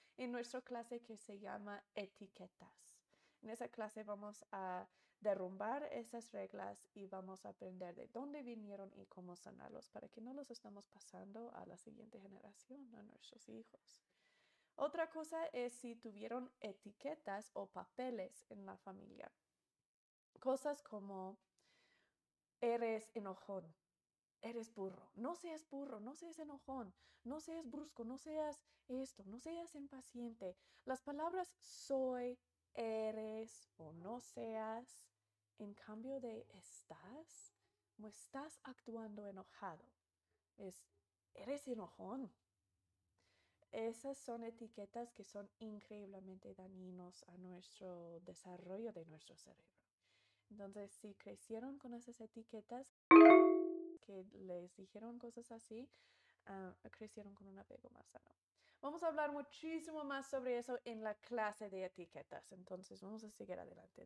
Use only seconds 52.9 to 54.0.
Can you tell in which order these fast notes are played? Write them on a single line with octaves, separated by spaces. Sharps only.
E4 G#4 E5 F5 F#4